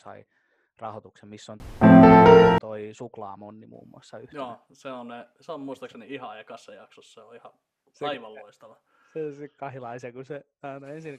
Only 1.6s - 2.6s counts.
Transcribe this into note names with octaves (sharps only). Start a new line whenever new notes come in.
A2 F3 C4
A4
A#4